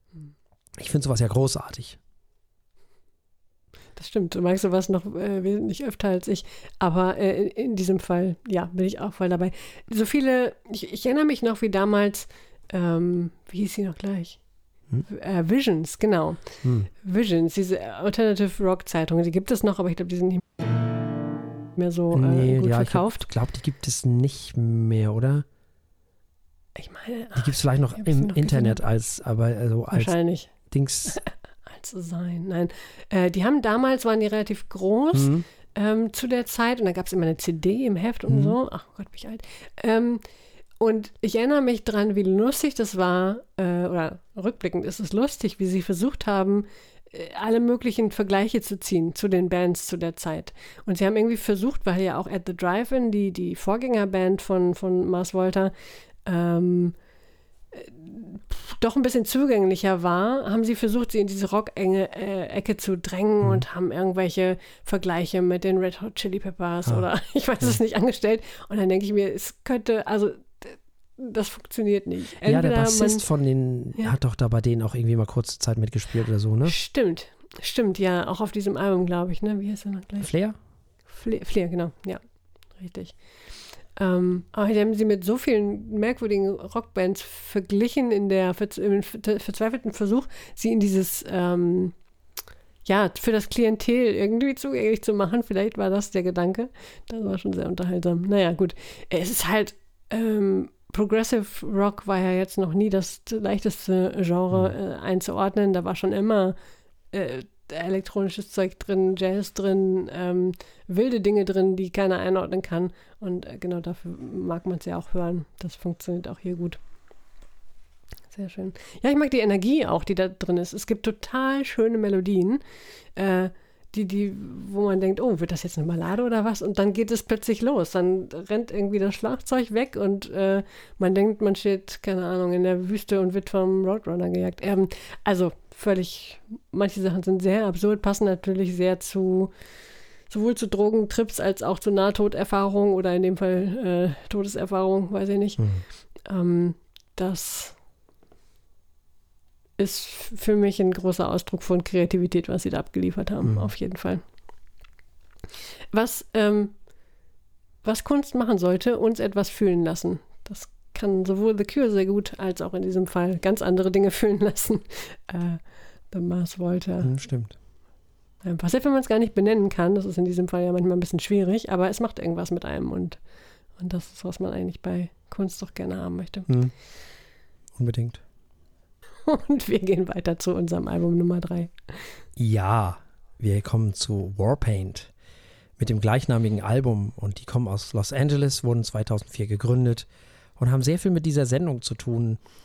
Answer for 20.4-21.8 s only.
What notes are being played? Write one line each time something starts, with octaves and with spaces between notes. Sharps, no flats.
A#2 D3 E3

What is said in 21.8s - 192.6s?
mehr so äh, nee, gut ja, verkauft. ich glaube, die gibt es nicht mehr, oder? Ich, meine, Die gibt es vielleicht noch im noch Internet gesehen. als, aber also als wahrscheinlich. Dings. Zu sein. Nein. Äh, die haben damals, waren die relativ groß. Hm. ähm, zu der Zeit und da gab es immer eine CD im Heft und Mhm. so. Ach Gott, bin ich alt. Ähm, und ich erinnere mich dran, wie lustig das war, äh, oder rückblickend ist es lustig, wie sie versucht haben, äh, alle möglichen Vergleiche zu ziehen zu den Bands zu der Zeit. Und sie haben irgendwie versucht, weil ja auch At the Drive-In, die, die Vorgängerband von, von Mars Volta, ähm, äh, doch ein bisschen zugänglicher war, haben sie versucht, sie in diese Rock-Ecke zu drängen und haben irgendwelche Vergleiche mit den Red Hot Chili Peppers Ah. oder ich weiß es nicht angestellt. Und dann denke ich mir, es könnte, also das funktioniert nicht. ja, der Entweder Bassist von denen Ja. hat doch da bei denen auch irgendwie mal kurze Zeit mitgespielt oder so, ne? Stimmt, stimmt, ja, auch auf diesem Album, glaube ich, ne? Wie heißt er noch gleich? Flair? Flair, Flair genau, ja, richtig. Ähm, aber die haben sie mit so vielen merkwürdigen Rockbands verglichen in der im ver- verzweifelten Versuch, sie in dieses, ähm, ja, für das Klientel irgendwie zugänglich zu machen. Vielleicht war das der Gedanke. Das war schon sehr unterhaltsam. Naja, gut. Es ist halt, ähm, Progressive Rock war ja jetzt noch nie das leichteste Genre äh, einzuordnen. Da war schon immer äh, elektronisches Zeug drin, Jazz drin, ähm, wilde Dinge drin, die keiner einordnen kann. Und äh, genau dafür mag man es ja auch hören. Das funktioniert auch hier gut. Sehr schön. Ja, ich mag die Energie auch, die da drin ist. Es gibt total schöne Melodien, äh, die, die, wo man denkt, oh, wird das jetzt eine Ballade oder was? Und dann geht es plötzlich los. Dann rennt irgendwie das Schlagzeug weg und äh, man denkt, man steht, keine Ahnung, in der Wüste und wird vom Roadrunner gejagt. Ähm, also völlig, manche Sachen sind sehr absurd, passen natürlich sehr zu sowohl zu Drogentrips als auch zu Nahtoderfahrung oder in dem Fall äh, Todeserfahrung, weiß ich nicht. Hm. Ähm, das ist für mich ein großer Ausdruck von Kreativität, was sie da abgeliefert haben, Mhm. auf jeden Fall. Was, ähm, was Kunst machen sollte, uns etwas fühlen lassen. Das kann sowohl The Cure sehr gut, als auch in diesem Fall ganz andere Dinge fühlen lassen. Äh, The Mars wollte. Hm, stimmt. Einfach, selbst wenn man es gar nicht benennen kann, das ist in diesem Fall ja manchmal ein bisschen schwierig, aber es macht irgendwas mit einem und, und das ist, was man eigentlich bei Kunst doch gerne haben möchte. Hm. Unbedingt. Und wir gehen weiter zu unserem Album Nummer drei. Ja, wir kommen zu Warpaint mit dem gleichnamigen Album und die kommen aus Los Angeles, wurden 2004 gegründet und haben sehr viel mit dieser Sendung zu tun,